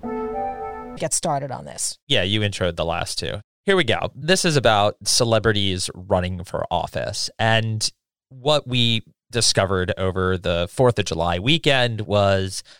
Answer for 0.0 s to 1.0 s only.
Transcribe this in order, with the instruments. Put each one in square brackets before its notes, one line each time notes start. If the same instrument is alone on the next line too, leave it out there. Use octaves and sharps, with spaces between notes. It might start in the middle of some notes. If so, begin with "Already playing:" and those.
[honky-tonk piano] B3 [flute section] A4
[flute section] D5 G5
A4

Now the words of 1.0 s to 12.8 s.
get started on this. Yeah, you introed the last two. Here we go. This is about celebrities running for office. And what we discovered over the 4th of July weekend was